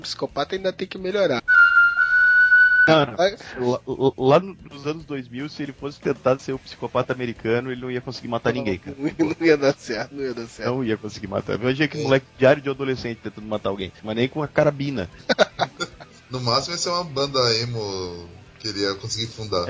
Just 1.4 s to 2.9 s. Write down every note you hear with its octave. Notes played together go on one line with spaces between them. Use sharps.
F#6
F6
F6
F#6